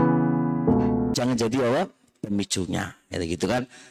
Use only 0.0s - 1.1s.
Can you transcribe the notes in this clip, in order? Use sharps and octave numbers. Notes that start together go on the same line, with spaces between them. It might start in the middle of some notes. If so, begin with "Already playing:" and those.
Already playing: C#3 E3 B3
C#2 B2 A3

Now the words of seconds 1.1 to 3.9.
jangan jadi apa? Pemicunya. Gitu kan.